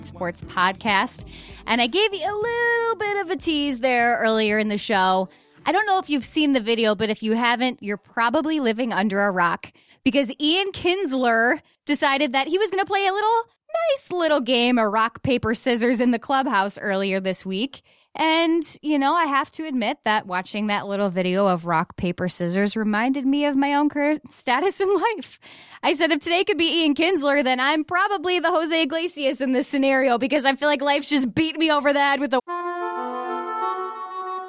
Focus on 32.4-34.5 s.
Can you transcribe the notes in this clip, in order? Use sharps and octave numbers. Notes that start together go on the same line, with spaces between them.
F4
F4
A4
B3
F4
A4
A4
F#4
F#4
F#4
F#4
F#4